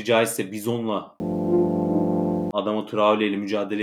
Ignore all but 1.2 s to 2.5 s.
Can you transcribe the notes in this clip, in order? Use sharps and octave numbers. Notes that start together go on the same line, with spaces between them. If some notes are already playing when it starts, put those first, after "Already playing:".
Already playing: G2 F3 A3
F4
D#4